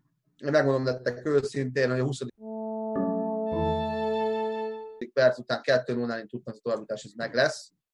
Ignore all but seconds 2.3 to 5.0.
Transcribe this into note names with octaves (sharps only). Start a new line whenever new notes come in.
A3
F#3 G3 C#4
E2 D#3 E3 A4 A5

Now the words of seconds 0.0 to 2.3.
Én megmondom nektek őszintén, hogy a 20.